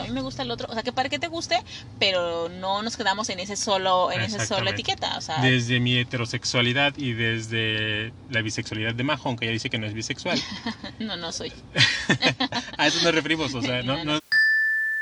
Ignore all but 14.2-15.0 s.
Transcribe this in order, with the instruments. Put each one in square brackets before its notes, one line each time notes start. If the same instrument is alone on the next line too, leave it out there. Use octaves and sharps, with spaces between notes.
[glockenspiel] A6